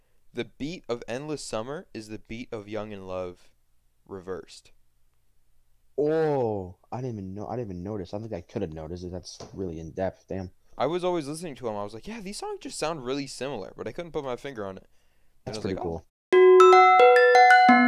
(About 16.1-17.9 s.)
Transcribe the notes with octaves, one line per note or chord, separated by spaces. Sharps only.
F#4
E6
F#5
B4
A6
F#5
F#6
B3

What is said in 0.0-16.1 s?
The beat of Endless Summer is the beat of Young in Love reversed. Oh, I didn't even know. I didn't even notice. I think I could have noticed it. That's really in depth. Damn. I was always listening to him. I was like, yeah, these songs just sound really similar, but I couldn't put my finger on it. And That's pretty like, oh, cool.